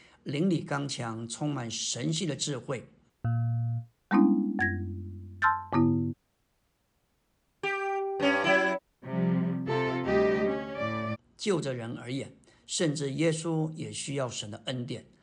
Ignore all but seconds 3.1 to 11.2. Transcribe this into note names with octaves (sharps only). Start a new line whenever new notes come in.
A#2
G3 G#3 B3 C#4 D4 E4
F#2 G#6 A#6
A5 C6 E6 F6 G6 A6
G#2 D3 B3 E4
G4
G2 C#4
F#3 E4
C3 F3 G3
C3 F4 A4
D2 G3 G4 D#5
C#4
A2 D5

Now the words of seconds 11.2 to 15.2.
就着人而言，甚至耶稣也需要神的恩典，